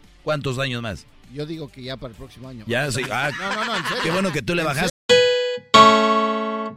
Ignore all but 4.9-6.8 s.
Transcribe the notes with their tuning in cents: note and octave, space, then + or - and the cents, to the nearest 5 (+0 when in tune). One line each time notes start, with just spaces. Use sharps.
B4 +0 G#5 +0
A3 -10 C#4 +5 C#6 +0